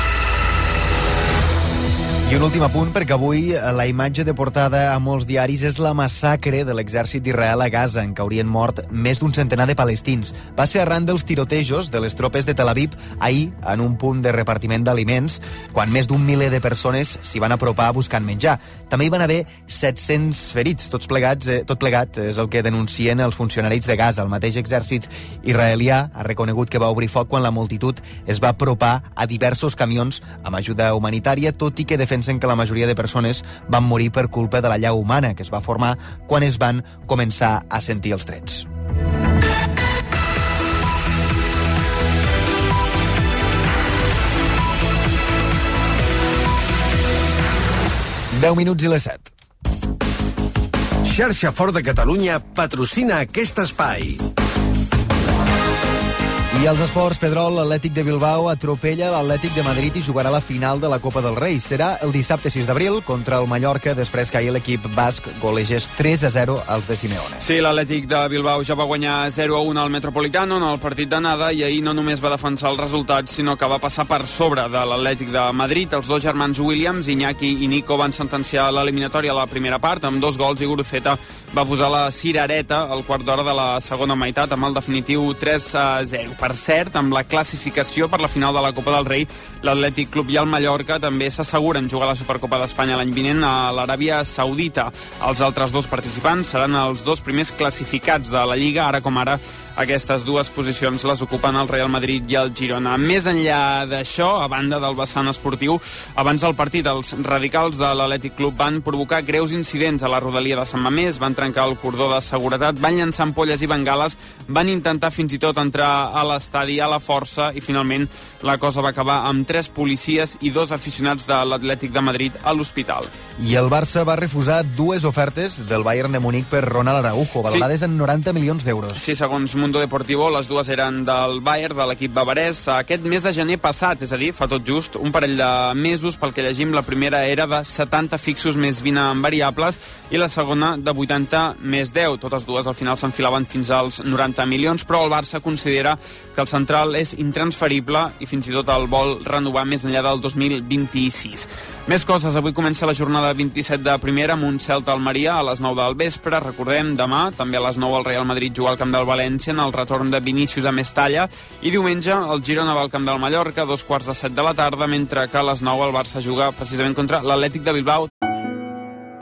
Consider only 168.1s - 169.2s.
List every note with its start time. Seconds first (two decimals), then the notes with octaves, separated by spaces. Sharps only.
168.22 A2 F#5
168.44 B3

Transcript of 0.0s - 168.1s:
I un últim apunt, perquè avui eh, la imatge de portada a molts diaris és la massacre de l'exèrcit d'Israel a Gaza, en què haurien mort més d'un centenar de palestins. Va ser arran dels tirotejos de les tropes de Tel Aviv ahir en un punt de repartiment d'aliments, quan més d'un miler de persones s'hi van apropar buscant menjar. També hi van haver 700 ferits, tots plegats, eh, tot plegat és el que denuncien els funcionaris de Gaza. El mateix exèrcit israelià ha reconegut que va obrir foc quan la multitud es va apropar a diversos camions amb ajuda humanitària, tot i que defensen que la majoria de persones van morir per culpa de la llau humana que es va formar quan es van començar a sentir els trets. Deu minuts i les set. Xarxa Fort de Catalunya patrocina aquest espai. I als esports, Pedrol, l'Atlètic de Bilbao atropella l'Atlètic de Madrid i jugarà la final de la Copa del Rei. Serà el dissabte 6 d'abril contra el Mallorca, després que ahir l'equip basc golegés 3 a 0 als de Simeone. Sí, l'Atlètic de Bilbao ja va guanyar 0 a 1 al Metropolitano en el partit d'anada i ahir no només va defensar el resultat, sinó que va passar per sobre de l'Atlètic de Madrid. Els dos germans Williams, Iñaki i Nico, van sentenciar l'eliminatòria a la primera part amb dos gols i Guruceta va posar la cirereta al quart d'hora de la segona meitat amb el definitiu 3 a 0. Per cert, amb la classificació per la final de la Copa del Rei, l'Atlètic Club i el Mallorca també s'asseguren jugar la Supercopa d'Espanya l'any vinent a l'Aràbia Saudita. Els altres dos participants seran els dos primers classificats de la Lliga, ara com ara aquestes dues posicions les ocupen el Real Madrid i el Girona. Més enllà d'això, a banda del vessant esportiu, abans del partit els radicals de l'Atlètic Club van provocar greus incidents a la rodalia de Sant Mamés, van trencar el cordó de seguretat, van llançar ampolles i bengales, van intentar fins i tot entrar a l'estadi a la força i finalment la cosa va acabar amb tres policies i dos aficionats de l'Atlètic de Madrid a l'hospital. I el Barça va refusar dues ofertes del Bayern de Múnich per Ronald Araujo, valorades sí. en 90 milions d'euros. Sí, segons Mundo Deportivo, les dues eren del Bayern, de l'equip bavarès, aquest mes de gener passat, és a dir, fa tot just un parell de mesos, pel que llegim, la primera era de 70 fixos més 20 en variables i la segona de 80 més 10. Totes dues al final s'enfilaven fins als 90 milions, però el Barça considera que el central és intransferible i fins i tot el vol renovar més enllà del 2026. Més coses, avui comença la jornada 27 de primera amb un Celta Almeria a les 9 del vespre. Recordem, demà, també a les 9 el Real Madrid juga al camp del València en el retorn de Vinícius a Mestalla i diumenge el Girona va al camp del Mallorca a dos quarts de set de la tarda, mentre que a les 9 el Barça juga precisament contra l'Atlètic de Bilbao,